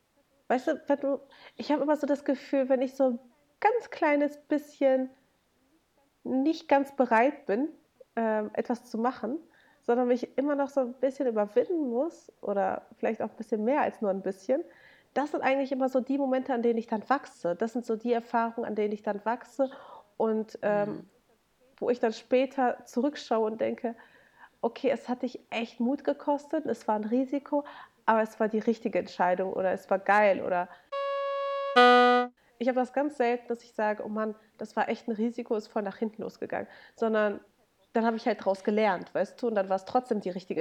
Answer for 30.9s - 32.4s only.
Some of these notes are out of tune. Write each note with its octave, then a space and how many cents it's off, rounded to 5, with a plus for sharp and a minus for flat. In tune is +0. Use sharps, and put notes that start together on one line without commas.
C#5 +5
B3 -5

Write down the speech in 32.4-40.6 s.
ich habe das ganz selten, dass ich sage, oh Mann, das war echt ein Risiko, ist voll nach hinten losgegangen, sondern dann habe ich halt daraus gelernt, weißt du, und dann war es trotzdem die richtige